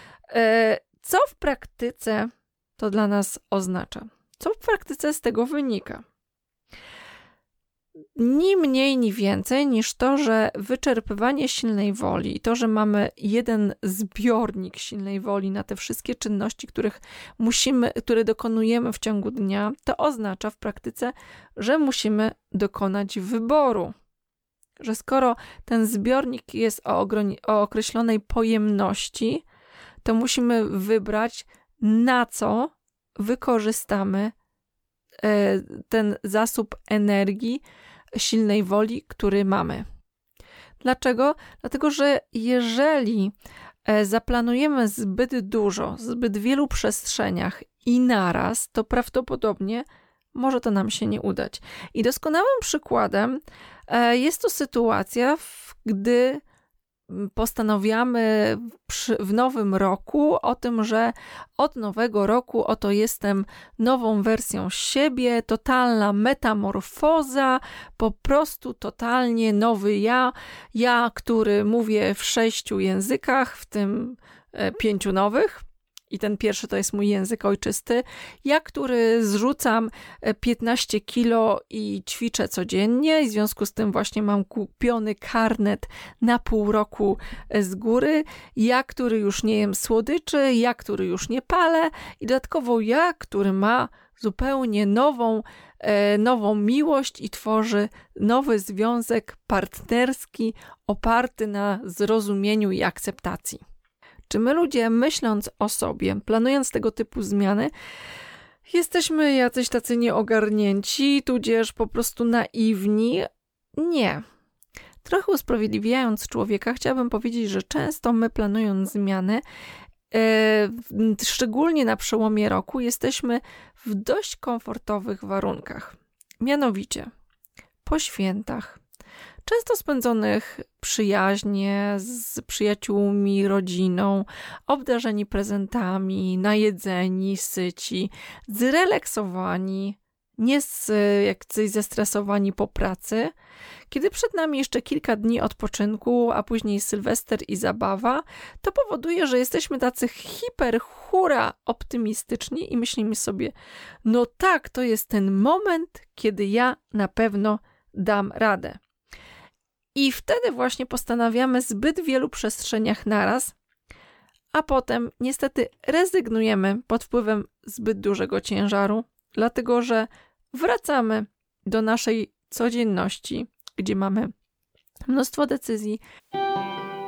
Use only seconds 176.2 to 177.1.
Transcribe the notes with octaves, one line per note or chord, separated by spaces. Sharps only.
G4 G5
G3
B4